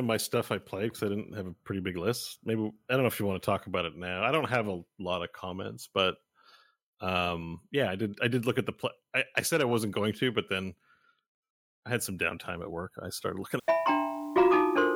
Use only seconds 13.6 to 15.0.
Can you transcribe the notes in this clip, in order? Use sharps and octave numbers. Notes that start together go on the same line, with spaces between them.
E5 G#5 B5
D4 G5 A#5 C6
F4 F#4 G#4 F5 A#5 B5
D#4 G#5 A5 D6 D#6
D4 A4 A#4 C5 C6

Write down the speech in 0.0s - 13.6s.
my stuff I played because I didn't have a pretty big list. Maybe I don't know if you want to talk about it now. I don't have a lot of comments, but um, yeah, I did. I did look at the play. I, I said I wasn't going to, but then I had some downtime at work. I started looking